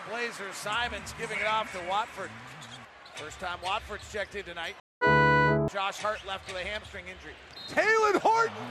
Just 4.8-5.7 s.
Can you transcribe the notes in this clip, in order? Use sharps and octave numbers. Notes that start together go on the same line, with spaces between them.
D2 D3 A3 E4 G#4 B4
D3 A3 E4 G#4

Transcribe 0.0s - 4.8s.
Blazers. Simons giving it off to Watford. First time Watford's checked in tonight.